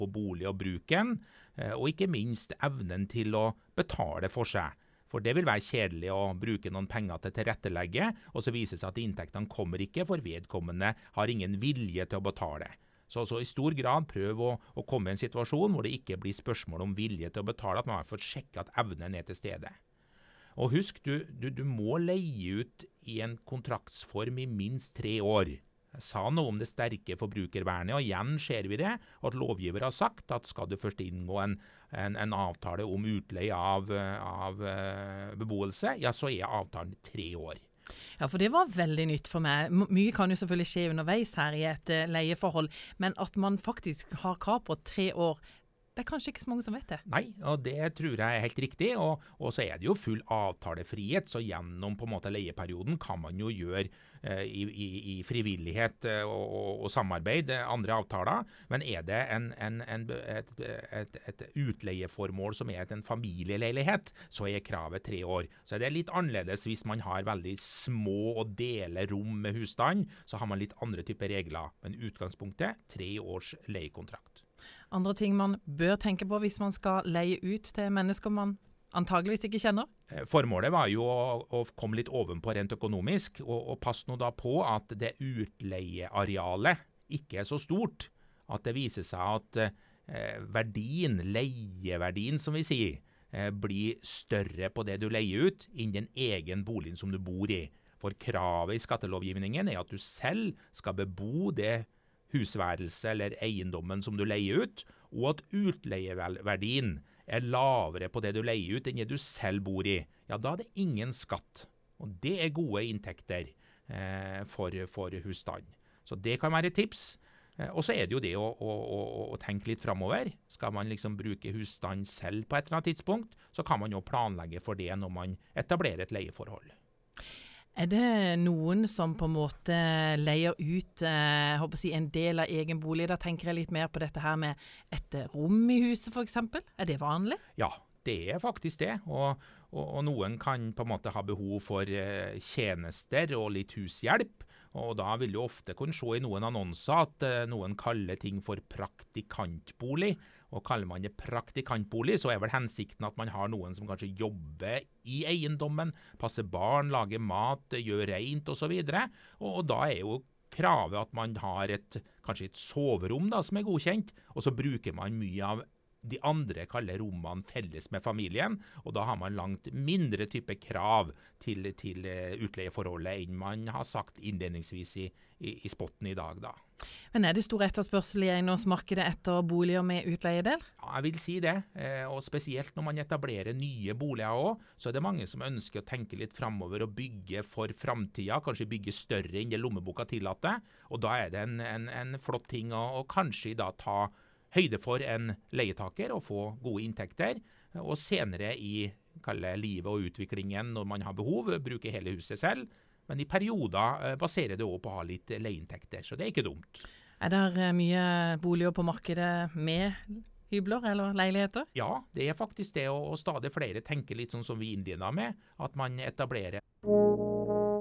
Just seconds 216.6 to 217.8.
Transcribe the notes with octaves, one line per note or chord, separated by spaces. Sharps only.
A#1 A#2 G#3
G#3
G#3